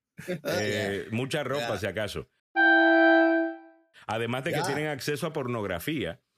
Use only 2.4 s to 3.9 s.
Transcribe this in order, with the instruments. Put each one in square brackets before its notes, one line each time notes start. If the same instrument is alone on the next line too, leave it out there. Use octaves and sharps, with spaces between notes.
[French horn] E4 [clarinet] G5